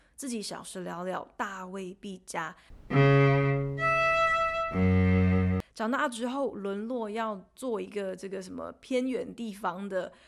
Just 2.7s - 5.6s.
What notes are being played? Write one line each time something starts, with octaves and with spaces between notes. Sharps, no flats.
C#3
E5
F#2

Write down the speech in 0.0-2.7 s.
自己小时了了，大未必佳。